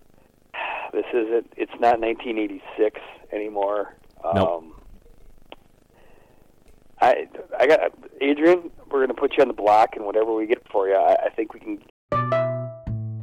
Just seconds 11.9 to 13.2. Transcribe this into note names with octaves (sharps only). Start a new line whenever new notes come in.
B2 D5
E5
A2